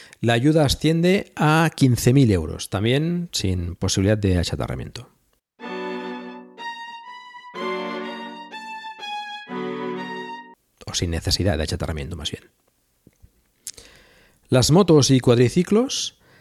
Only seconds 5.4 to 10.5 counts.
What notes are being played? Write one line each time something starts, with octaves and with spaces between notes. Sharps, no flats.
F#3 B3 D4 A5
A#5
B5
F#3 A#3 D4 C6
A#5
A5
G#5
D3 F#3 B3 B5
A#5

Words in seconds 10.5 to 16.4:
o sin necesidad de achatarramiento más bien. Las motos y cuadriciclos